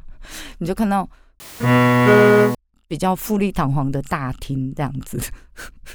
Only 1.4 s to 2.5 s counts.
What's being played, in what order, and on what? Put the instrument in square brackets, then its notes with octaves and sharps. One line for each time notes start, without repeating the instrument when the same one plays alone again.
[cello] B2
[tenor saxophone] G#3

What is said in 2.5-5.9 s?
比较富丽堂皇的大厅这样子。